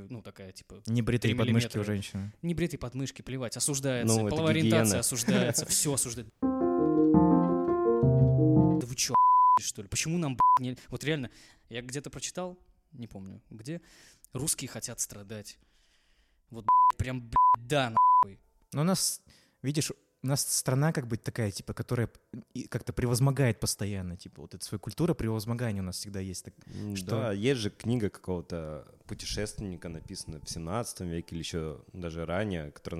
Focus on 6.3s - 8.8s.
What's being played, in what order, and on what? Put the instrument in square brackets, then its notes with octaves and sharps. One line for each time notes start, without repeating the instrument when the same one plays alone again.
[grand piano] C4
F4
D#3
D#3
F3
C4
F4
F4
A#3
C3
C3
D#3
F3